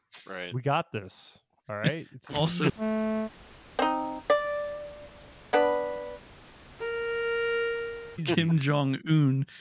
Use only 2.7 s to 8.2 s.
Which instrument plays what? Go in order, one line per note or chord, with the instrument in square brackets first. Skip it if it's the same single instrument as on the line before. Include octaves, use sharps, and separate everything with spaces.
[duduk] A3
[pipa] C4 D#4
D5
B3 D4 B4
[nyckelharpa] A#4